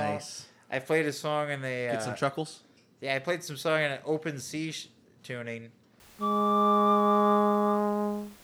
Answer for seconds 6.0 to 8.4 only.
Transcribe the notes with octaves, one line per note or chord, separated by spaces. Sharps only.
G#3 D6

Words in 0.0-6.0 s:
Nice. I played a song and they uh, Get some chuckles. yeah, I played some song in an open C sh- tuning,